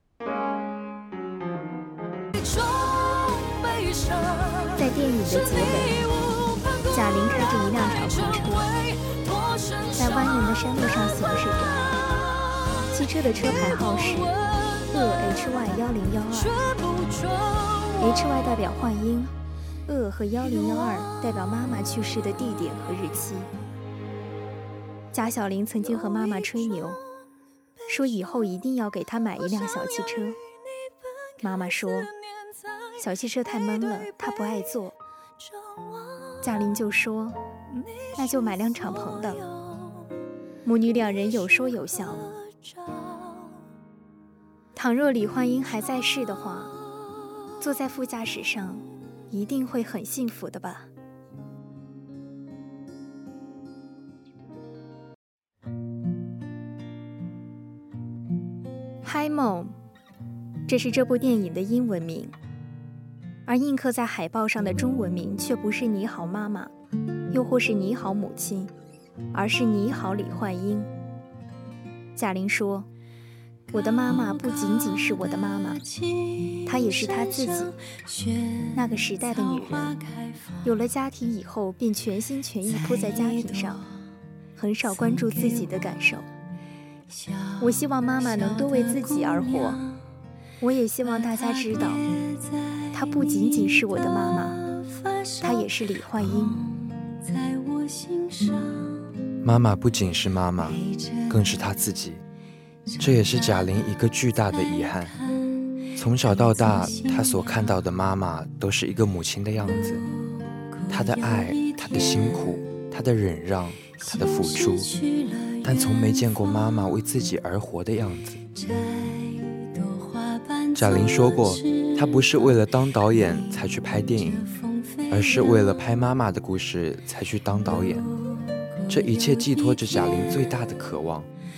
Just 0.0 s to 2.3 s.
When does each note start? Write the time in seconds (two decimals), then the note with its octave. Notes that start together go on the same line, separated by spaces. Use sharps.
0.20 A#3
0.26 G#3 C#4
1.12 F#3 C#4
1.40 F3
1.55 D#3
1.69 B3
1.98 F3 G#3
2.13 F#3